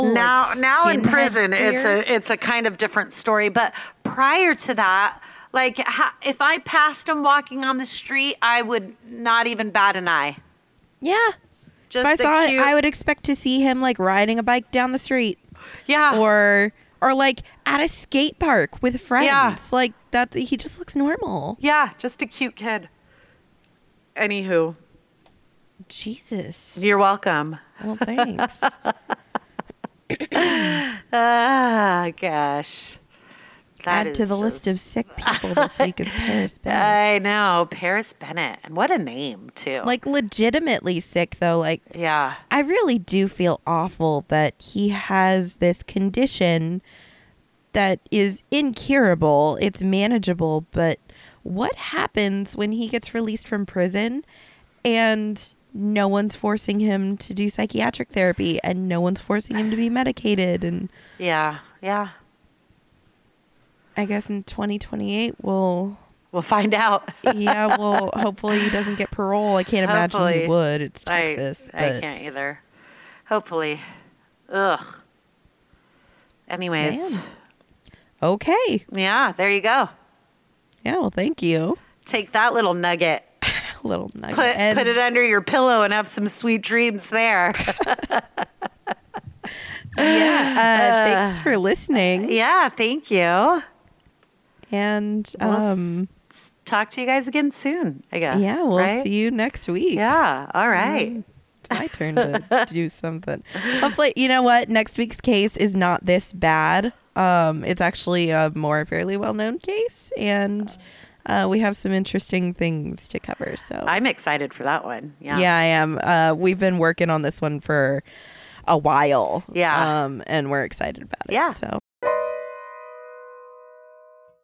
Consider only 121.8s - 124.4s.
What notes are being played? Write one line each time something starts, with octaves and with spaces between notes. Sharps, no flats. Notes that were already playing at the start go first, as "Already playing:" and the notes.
B4 D5 D#5 C6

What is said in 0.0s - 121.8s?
like now now in prison, it's a it's a kind of different story. But prior to that, like if I passed him walking on the street, I would not even bat an eye. yeah. Just if I saw it, I would expect to see him like riding a bike down the street, yeah. or or like at a skate park with friends. Yeah. Like that. He just looks normal. yeah, just a cute kid. Anywho, Jesus. you're welcome. Well, thanks. Ah, gosh. That Add to the list of sick people this week is Paris Bennett. I know Paris Bennett, and what a name too. like legitimately sick though. Like yeah, I really do feel awful that he has this condition that is incurable. It's manageable, but what happens when he gets released from prison and no one's forcing him to do psychiatric therapy and no one's forcing him to be medicated and yeah, yeah. I guess in 2028 we'll We'll find out. yeah, well hopefully he doesn't get parole. I can't imagine Hopefully. he would. It's Texas. I but can't either. Hopefully. Ugh. Anyways, Man. Okay. yeah, there you go. Yeah, well thank you. Take that little nugget. Little nugget. Put And- put it under your pillow and have some sweet dreams there. yeah. Uh, thanks for listening. yeah, thank you. And We'll um, s- talk to you guys again soon, I guess. yeah, we'll right? see you next week. Yeah. All right. It's my turn to do something. Hopefully, you know what? Next week's case is not this bad. Um, it's actually a more fairly well known case, and uh, we have some interesting things to cover. So, I'm excited for that one. Yeah. yeah, I am. Uh, we've been working on this one for a while. Yeah. Um, and we're excited about it. Yeah. So,